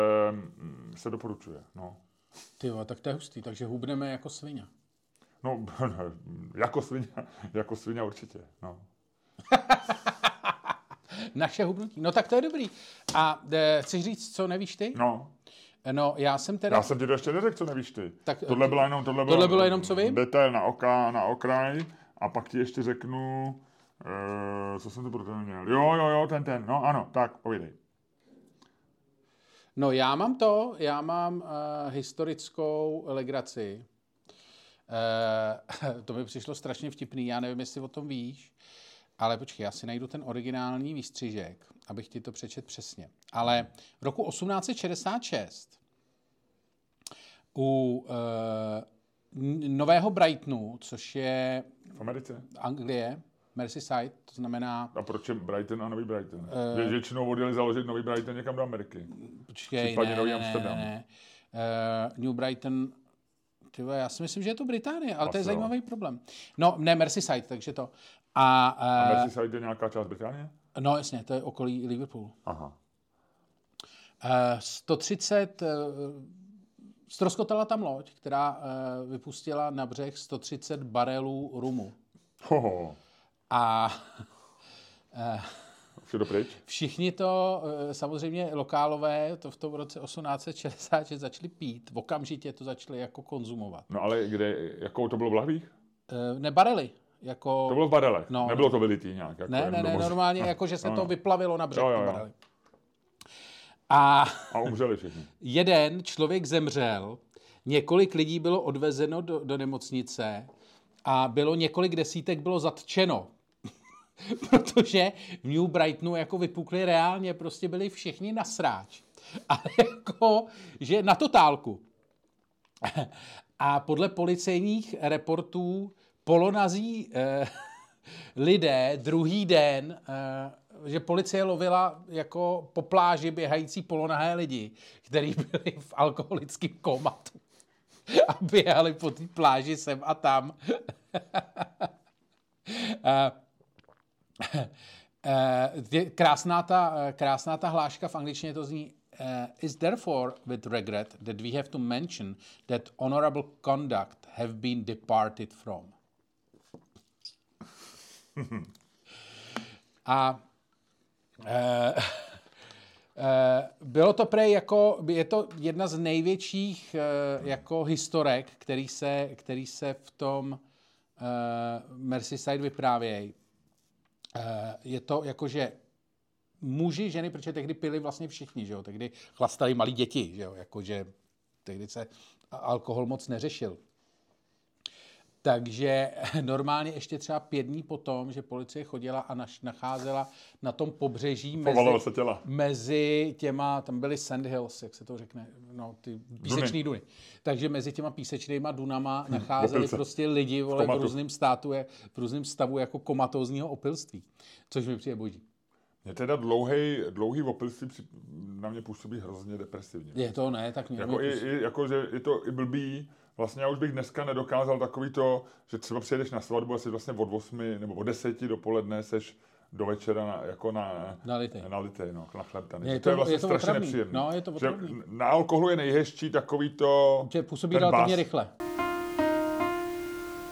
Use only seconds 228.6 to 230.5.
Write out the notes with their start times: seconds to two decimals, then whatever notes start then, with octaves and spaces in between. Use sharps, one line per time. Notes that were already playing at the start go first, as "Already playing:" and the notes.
Already playing: D#4 F4
228.79 F4
229.19 D#4
229.60 F4